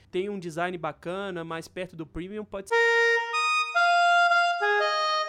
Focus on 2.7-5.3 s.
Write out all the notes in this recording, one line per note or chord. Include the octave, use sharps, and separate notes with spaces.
A#4
D#6
F5
F5
G#4
D#5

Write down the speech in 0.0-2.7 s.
tem um design bacana, mais perto do premium, pode